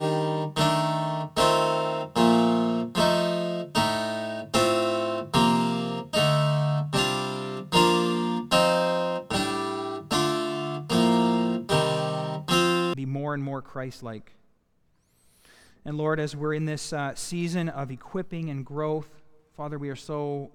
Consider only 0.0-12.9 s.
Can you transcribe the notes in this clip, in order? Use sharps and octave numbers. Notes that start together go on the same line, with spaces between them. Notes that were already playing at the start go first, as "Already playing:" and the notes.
Already playing: D#3 G3 D4
D#3 A3 D4
D#3 A3 C4 F4
A#2 F3 A3
F3 A3 D#4
A2 A3 D#4
A2 A3 C4 F4
C3 F3 A#3
D3 A3 D#4
C3 G3 D4 F4
F3 A#3 D4 F4
F3 C4 D#4
A2 G3 D4
D3 A3 D4 F4
A2 F3 A#3
C3 D#3 G3
F3 C4 F4